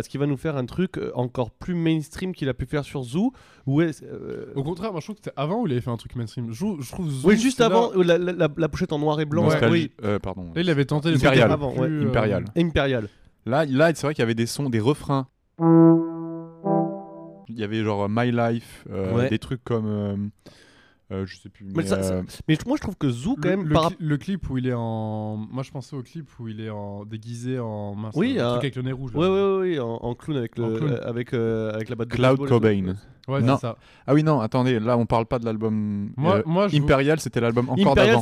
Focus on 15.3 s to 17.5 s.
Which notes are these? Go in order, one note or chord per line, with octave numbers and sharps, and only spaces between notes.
E3
E3 G3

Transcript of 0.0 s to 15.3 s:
Est-ce qu'il va nous faire un truc euh, encore plus mainstream qu'il a pu faire sur Zoo ou est euh, Au contraire, moi, je trouve que c'était avant où il avait fait un truc mainstream. Je, je trouve Zou, Oui, juste là- avant, la, la- la- la pochette en noir et blanc. Nostalgie- Oui, euh, pardon. Là, il avait tenté Impérial. Avant, ouais. euh, Impérial. Impérial. Là, là c'est vrai qu'il y avait des sons, des refrains.